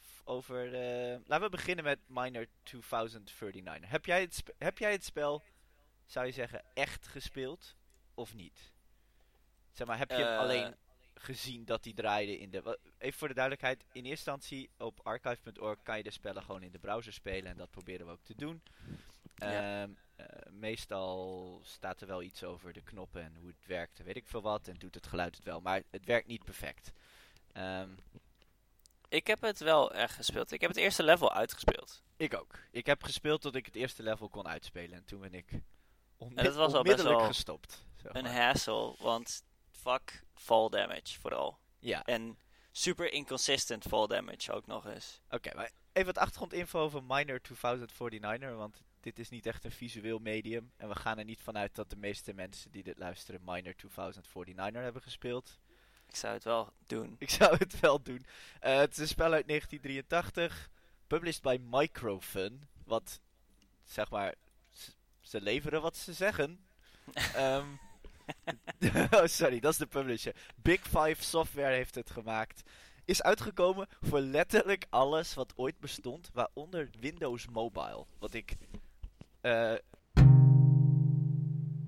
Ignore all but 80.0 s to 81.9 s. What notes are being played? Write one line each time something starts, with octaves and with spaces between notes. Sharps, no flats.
C3 D#3